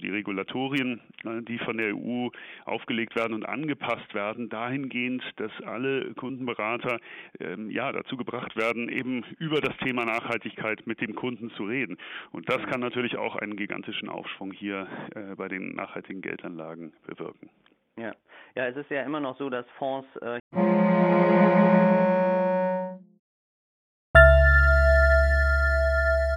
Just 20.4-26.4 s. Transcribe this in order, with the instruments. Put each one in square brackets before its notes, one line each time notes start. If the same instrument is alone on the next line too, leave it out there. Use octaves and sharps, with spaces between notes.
[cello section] F3 G#3 [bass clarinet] F#3
[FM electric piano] C#2 E5 F6 A6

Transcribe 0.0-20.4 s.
die Regulatorien, äh, die von der EU aufgelegt werden und angepasst werden, dahingehend, dass alle Kundenberater ähm, ja dazu gebracht werden, eben über das Thema Nachhaltigkeit mit dem Kunden zu reden. Und das kann natürlich auch einen gigantischen Aufschwung hier bei den nachhaltigen Geldanlagen bewirken. Ja. Ja, es ist ja immer noch so, dass Fonds äh,